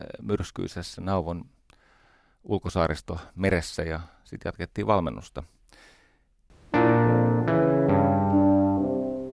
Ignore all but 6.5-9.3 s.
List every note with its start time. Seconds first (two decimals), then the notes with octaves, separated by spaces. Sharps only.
6.74 A#2 D4 E4
7.03 F2
7.48 C#3 E3
7.88 G2
8.32 D4
8.81 C3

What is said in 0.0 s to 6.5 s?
myrskyisessä Nauvon ulkosaaristo meressä ja sitten jatkettiin valmennusta.